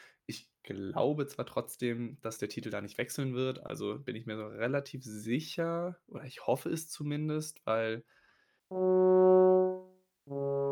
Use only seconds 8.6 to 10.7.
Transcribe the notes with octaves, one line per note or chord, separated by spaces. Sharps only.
F#3
C#3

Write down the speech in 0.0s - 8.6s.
Ich glaube zwar trotzdem, dass der Titel da nicht wechseln wird, also, bin ich mir so relativ sicher oder ich hoffe es zumindest, weil